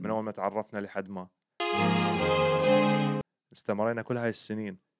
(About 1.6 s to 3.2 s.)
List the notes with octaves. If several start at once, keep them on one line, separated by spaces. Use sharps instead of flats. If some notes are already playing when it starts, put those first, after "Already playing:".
Already playing: F4 G#4
G#2 F3 A#3
F2 D#3 A#3 G#4 C5
D3 G#3 C4 G#4 C5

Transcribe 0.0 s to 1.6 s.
من أول ما تعرفنا لحد ما.